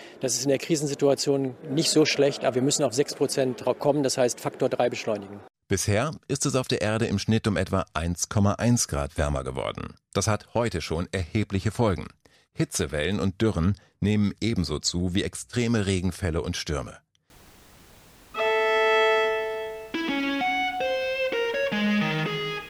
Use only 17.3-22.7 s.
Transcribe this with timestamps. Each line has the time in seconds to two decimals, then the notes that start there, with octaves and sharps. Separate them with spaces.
18.36 A4 E5
19.95 E4
20.09 C#4
20.41 F#5
20.81 C5
21.33 A#4
21.54 C#5
21.72 G#3
22.01 D#3
22.26 G#4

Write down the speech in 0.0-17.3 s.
Das ist in der Krisensituation nicht so schlecht, aber wir müssen auf sechs Prozent kommen. Das heißt Faktor drei beschleunigen. Bisher ist es auf der Erde im Schnitt um etwa 1,1 Grad wärmer geworden. Das hat heute schon erhebliche Folgen. Hitzewellen und Dürren nehmen ebenso zu wie extreme Regenfälle und Stürme.